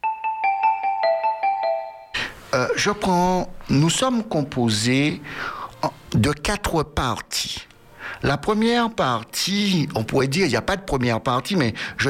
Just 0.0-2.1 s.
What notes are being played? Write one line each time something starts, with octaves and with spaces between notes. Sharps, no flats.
A5
A5
G5
A5
G5
E5
A5
G5
E5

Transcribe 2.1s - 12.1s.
Euh, je prends, nous sommes composés de quatre parties. La première partie, on pourrait dire, il n'y a pas de première partie, mais je